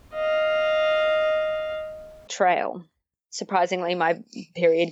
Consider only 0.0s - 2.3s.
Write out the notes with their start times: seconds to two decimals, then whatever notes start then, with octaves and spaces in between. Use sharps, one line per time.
0.13 D#5 F5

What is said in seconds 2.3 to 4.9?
trail. Surprisingly, my period